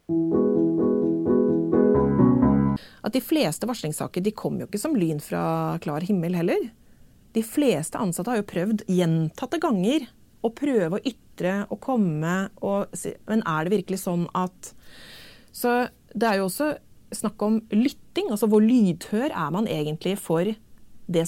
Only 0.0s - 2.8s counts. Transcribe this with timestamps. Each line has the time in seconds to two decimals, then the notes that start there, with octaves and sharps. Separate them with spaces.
0.09 E3
0.31 G#3 B3 F#4
0.55 E3
0.78 G#3 B3 F#4
1.01 E3
1.25 G#3 B3 F#4
1.48 E3
1.72 G#3 B3 F#4
1.94 C#2
2.18 B2 F#3 C#4
2.42 C#2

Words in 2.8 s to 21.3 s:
At de fleste varslingssaker de kommer jo ikke som lyn fra klar himmel heller. De fleste ansatte har jo prøvd gjentatte ganger å prøve å ytre og komme og si Men er det virkelig sånn at Så det er jo også snakk om lytting. Altså hvor lydhør er man egentlig for det